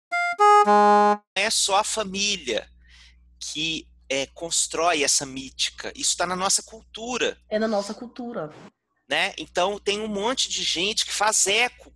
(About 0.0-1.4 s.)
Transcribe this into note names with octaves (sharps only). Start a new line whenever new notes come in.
F5
G#4
G#3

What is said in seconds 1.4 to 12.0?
é só a família que é, constrói essa mítica. Isso está na nossa cultura. É na nossa cultura. Né? Então, tem um monte de gente que faz eco